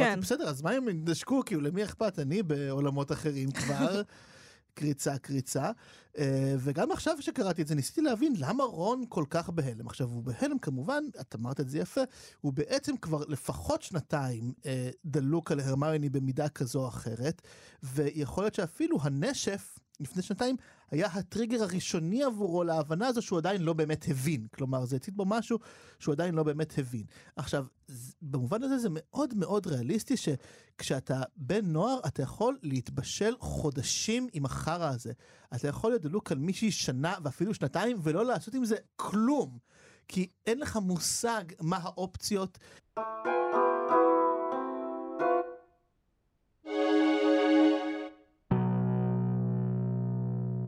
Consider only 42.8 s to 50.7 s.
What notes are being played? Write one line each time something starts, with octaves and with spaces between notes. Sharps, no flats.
A3
F4 B4 G5 G#5
A3 B3 G4
B3 E4 F#4
C4
F4 F#4 B4 F5
D#4 G#4 C#5 F#5
B2 F#3